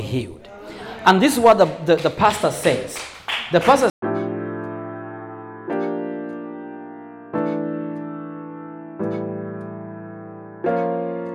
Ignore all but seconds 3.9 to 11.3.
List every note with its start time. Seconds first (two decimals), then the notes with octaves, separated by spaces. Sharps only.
4.02 A2 F3 A3 D4 G4
5.68 F3 A#3 D4 G4
7.33 E3 A3 D4
8.99 A2 E3 G3
10.64 F3 A#3 C#4 F4 A#4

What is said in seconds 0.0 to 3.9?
healed. And this is what the, the, the pastor says. The pastor